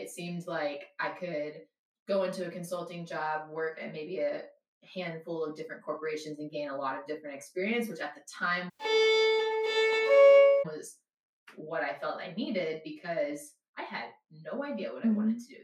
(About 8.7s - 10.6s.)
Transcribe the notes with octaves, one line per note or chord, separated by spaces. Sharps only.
A4
A4
C#5